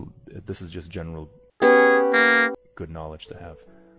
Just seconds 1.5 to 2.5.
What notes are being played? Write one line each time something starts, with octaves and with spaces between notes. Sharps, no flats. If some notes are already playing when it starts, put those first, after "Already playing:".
B3 C#4 G4 G#4
A#3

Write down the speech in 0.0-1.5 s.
this is just general